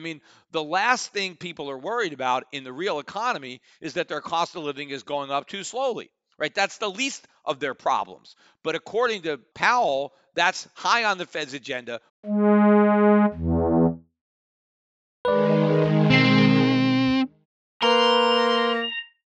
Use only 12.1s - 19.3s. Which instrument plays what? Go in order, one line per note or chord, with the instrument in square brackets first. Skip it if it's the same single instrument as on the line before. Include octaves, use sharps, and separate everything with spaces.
[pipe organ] G#3
E2
[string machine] D#3 G#3 [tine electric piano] B4 D5
[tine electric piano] B2 C7 [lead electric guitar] C4
[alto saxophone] A#3 [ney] B4 [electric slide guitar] A#5 [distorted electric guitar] C6